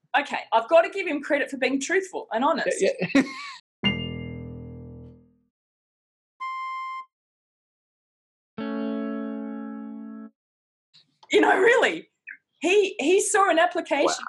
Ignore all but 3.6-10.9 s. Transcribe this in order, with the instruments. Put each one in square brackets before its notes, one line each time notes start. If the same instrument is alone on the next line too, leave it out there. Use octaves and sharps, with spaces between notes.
[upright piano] E1 C7 F7
[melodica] C6
[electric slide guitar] A3 C#4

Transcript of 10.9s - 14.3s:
you know, really. He, he saw an application wow.